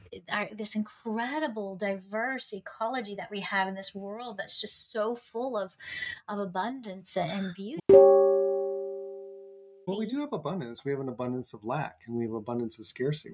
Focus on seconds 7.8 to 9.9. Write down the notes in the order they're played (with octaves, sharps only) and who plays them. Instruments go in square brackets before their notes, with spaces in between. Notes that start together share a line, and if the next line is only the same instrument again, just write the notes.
[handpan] G4 C#5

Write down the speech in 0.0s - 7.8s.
uh, this incredible diverse ecology that we have in this world that's just so full of of abundance and beauty.